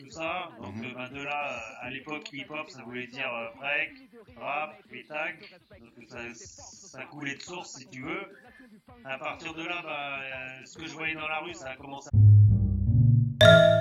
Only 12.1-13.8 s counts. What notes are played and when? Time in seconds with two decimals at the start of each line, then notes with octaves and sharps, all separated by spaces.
12.13 G#2 B2
12.48 B1 F#2 G3
12.87 A#2 C#3
13.41 A2 E3 D#5 E5 F6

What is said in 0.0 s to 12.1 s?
tout ça. Donc Mhm. euh, ben, de là euh, à l'époque hip hop ça voulait dire euh, break, rap, et tag. Donc ça, ça coulait de source si tu veux. À partir de là, euh, ce que je voyais dans la rue, ça a commencé